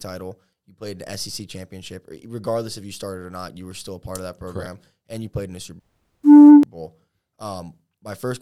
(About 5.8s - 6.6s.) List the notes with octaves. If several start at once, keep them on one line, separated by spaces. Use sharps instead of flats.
D4